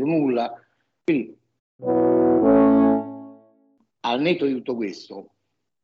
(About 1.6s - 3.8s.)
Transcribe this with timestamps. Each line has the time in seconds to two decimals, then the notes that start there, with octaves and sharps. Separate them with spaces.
1.82 B2 F#3 B3 E4
2.39 A2 A3 C#4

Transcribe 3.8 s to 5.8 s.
al netto di tutto questo,